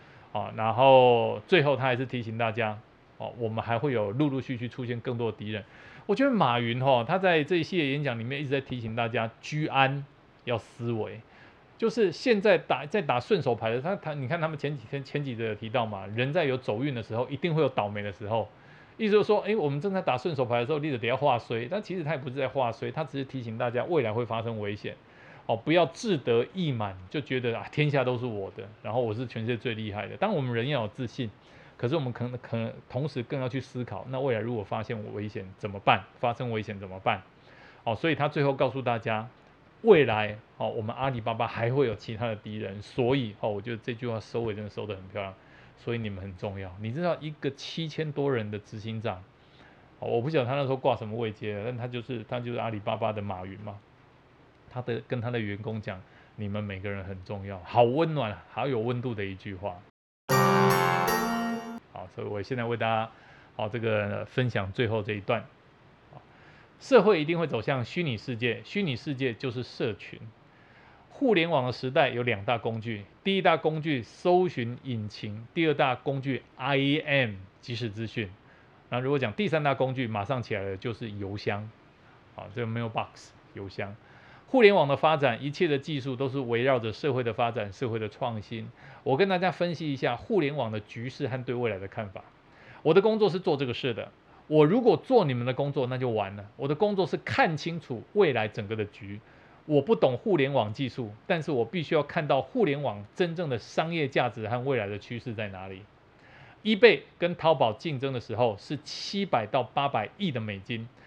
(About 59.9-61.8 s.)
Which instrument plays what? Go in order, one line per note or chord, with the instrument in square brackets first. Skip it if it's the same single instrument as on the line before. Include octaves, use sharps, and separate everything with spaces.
[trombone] F2 [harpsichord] C3 A#5 D6 [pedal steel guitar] G3
[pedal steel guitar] C5 C#5 [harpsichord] A5 C#6
[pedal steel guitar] A#3 [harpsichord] A4 A#5